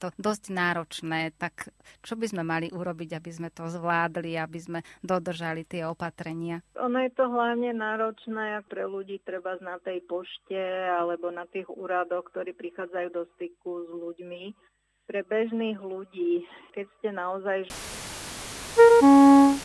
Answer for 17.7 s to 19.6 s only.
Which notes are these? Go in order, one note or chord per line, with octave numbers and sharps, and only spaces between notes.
A#4
A#4
C#4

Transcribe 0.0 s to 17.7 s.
to dosť náročné. Tak čo by sme mali urobiť, aby sme to zvládli, aby sme dodržali tie opatrenia? Ono je to hlavne náročné pre ľudí treba na tej pošte alebo na tých úradoch, ktorí prichádzajú do styku s ľuďmi. Pre bežných ľudí, keď ste naozaj